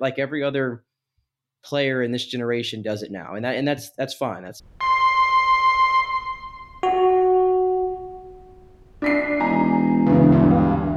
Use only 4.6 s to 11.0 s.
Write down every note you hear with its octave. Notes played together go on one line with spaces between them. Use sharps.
C6
F#4
D4 B6 C7
E1 D#4 G#5 A#5
D2 C#3 E3
G2
F5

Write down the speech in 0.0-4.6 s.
like every other player in this generation does it now. And that and that's that's fine. That's